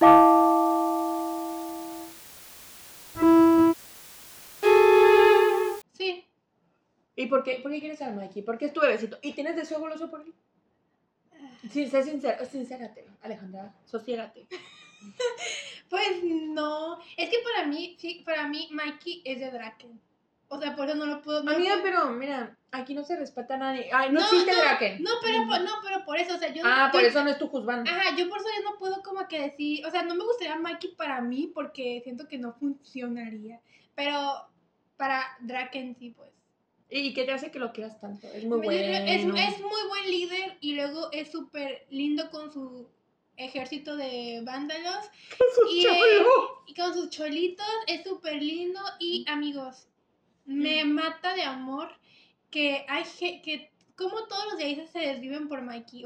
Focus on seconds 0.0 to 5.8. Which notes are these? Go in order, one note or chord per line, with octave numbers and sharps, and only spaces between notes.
E4 D#5 F5 A5 D6
E4
F#4 G#4 A4